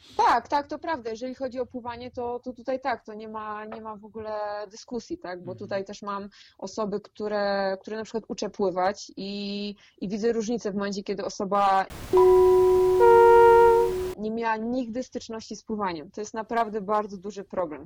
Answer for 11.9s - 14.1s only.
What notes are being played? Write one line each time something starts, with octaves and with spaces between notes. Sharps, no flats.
F#4 B5
A#4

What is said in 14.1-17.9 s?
nie miała nigdy styczności z pływaniem. To jest naprawdę bardzo bardzo duży problem.